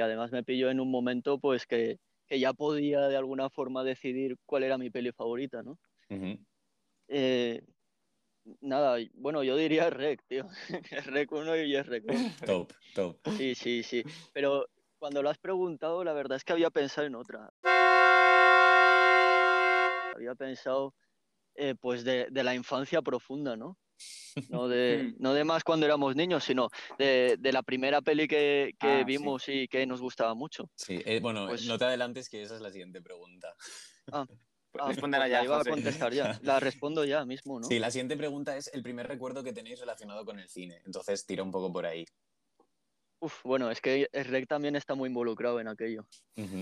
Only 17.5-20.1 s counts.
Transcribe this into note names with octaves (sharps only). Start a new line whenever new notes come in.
F#4 C5 F5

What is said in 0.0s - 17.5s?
Además me pilló en un momento pues que, ya podía de alguna forma decidir cuál era mi peli favorita, ¿no? Eh, nada, bueno, yo diría Rec, tío. Rec 1 y Rec 2. Top, top. Sí, sí, sí. Pero cuando lo has preguntado, la verdad es que había pensado en otra.